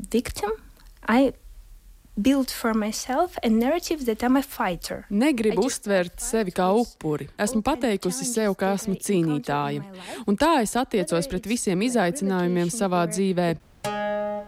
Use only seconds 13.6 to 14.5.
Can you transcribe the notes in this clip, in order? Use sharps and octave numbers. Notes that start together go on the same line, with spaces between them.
G#3